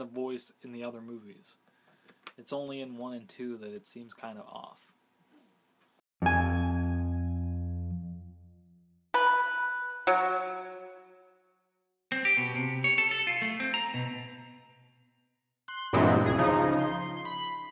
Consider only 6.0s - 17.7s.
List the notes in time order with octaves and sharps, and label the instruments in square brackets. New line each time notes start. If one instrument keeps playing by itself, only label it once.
[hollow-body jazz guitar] F2 G#5
[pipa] B4
F#3
[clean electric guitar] C4
G4
B2
C3
C#5
A4
A4
F4
A3
C4
A#5
B2
[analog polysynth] C6 F#6
G2 A#2 E3 G#3 B3 C4
C#2 G#4
C#3 F3 D#4
C6
B5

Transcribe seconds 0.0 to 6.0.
the voice in the other movies. It's only in 1 and 2 that it seems kind of off.